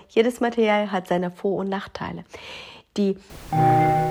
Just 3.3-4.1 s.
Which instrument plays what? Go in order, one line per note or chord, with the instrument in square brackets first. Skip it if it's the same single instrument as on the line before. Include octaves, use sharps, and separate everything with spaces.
[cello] B2 [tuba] D#3 [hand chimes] G5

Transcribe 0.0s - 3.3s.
Jedes Material hat seine Vor- und Nachteile. Die